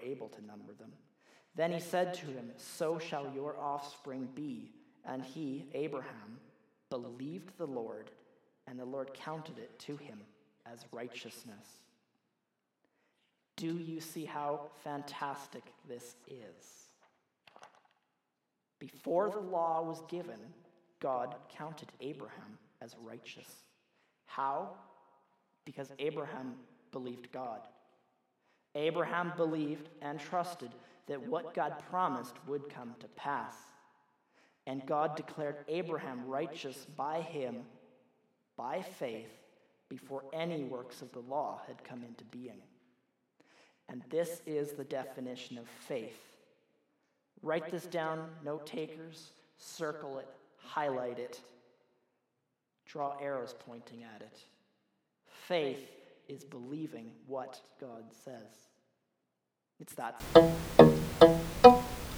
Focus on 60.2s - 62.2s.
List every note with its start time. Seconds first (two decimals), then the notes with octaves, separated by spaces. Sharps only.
60.36 E3
60.79 D#2
61.22 E3
61.64 B3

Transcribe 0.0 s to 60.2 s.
able to number them. Then he said to him, So shall your offspring be. And he, Abraham, believed the Lord, and the Lord counted it to him as righteousness. Do you see how fantastic this is? Before the law was given, God counted Abraham as righteous. How? Because Abraham believed God. Abraham believed and trusted that what God promised would come to pass. And God declared Abraham righteous by him, by faith, before any works of the law had come into being. And this is the definition of faith. Write this down, note takers, circle it, highlight it, draw arrows pointing at it. Faith is believing what God says. It's that